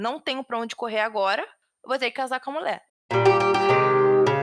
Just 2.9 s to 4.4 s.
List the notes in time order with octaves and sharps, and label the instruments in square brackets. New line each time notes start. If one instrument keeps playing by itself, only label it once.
[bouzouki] A#2 G3
G4
G4
G4
C3 D#3 G#3
C#3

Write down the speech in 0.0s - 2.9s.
não tenho pra onde correr agora, vou ter que casar com a mulher.